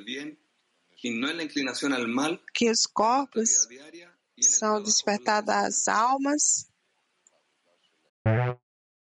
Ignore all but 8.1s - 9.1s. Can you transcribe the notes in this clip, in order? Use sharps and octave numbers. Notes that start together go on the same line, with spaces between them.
A2
B2